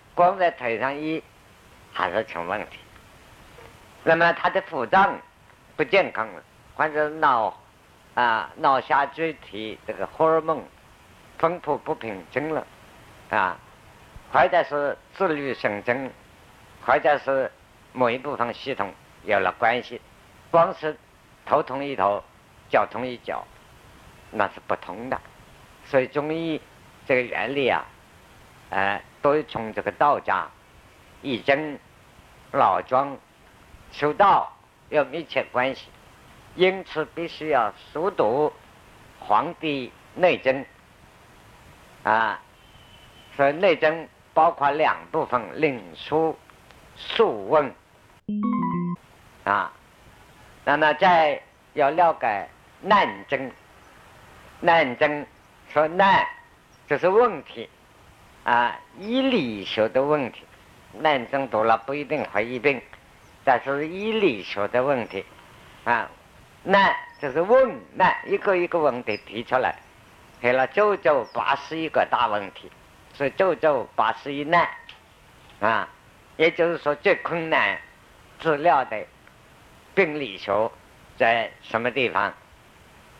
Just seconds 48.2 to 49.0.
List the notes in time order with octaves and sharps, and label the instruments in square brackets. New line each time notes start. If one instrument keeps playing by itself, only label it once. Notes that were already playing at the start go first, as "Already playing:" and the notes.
[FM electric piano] G#3
B3 C#6
C6
F3 B5
F3 C6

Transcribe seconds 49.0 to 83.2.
啊。那么，再要了解难征，难征说难这是问题啊，医理学的问题。难征读了不一定会医病，但是医理学的问题啊，难。就是问难一个一个问题提出来，给了九九八十一个大问题，是九九八十一难啊，也就是说最困难治疗的病理学在什么地方？